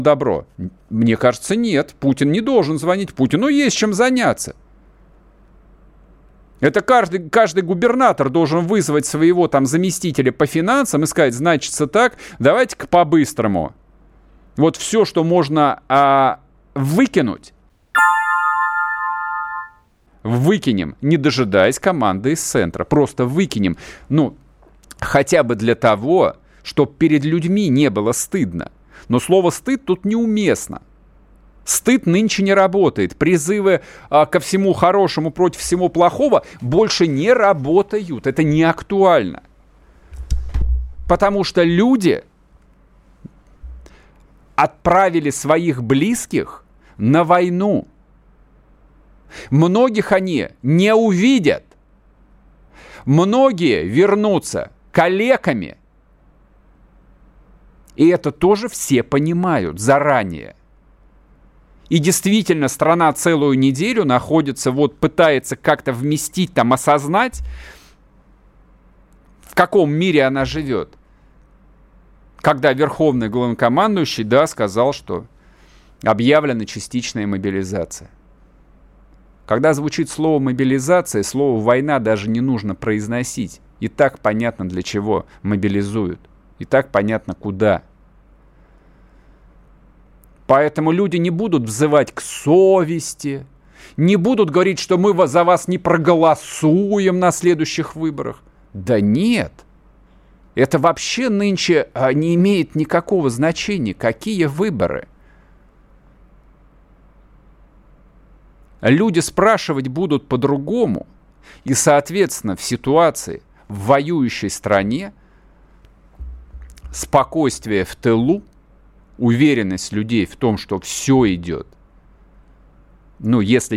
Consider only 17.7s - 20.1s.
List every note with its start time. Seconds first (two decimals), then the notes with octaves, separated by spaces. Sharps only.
17.95 A5 C6 D#6 F6 A6